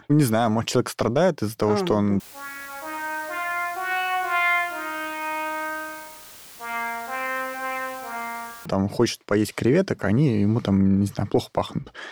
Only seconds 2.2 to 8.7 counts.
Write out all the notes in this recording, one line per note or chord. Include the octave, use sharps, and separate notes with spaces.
C#4
D#4
F4
F#4
F4
D#4
A#3
C4
C4
A#3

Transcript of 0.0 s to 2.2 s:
Не знаю, может, человек страдает из-за того, А, что он ну.